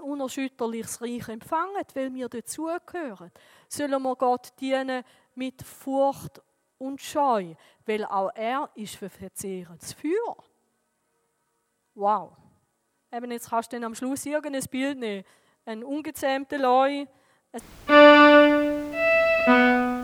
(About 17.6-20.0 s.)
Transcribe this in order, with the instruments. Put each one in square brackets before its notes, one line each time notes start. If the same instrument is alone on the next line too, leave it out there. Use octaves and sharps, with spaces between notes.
[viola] D4 [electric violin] D5
[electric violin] E5
[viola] B3